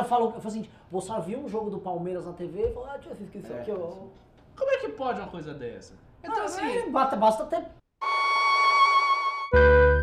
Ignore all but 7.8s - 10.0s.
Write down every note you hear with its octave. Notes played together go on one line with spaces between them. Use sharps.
C#6
D2 B4 G6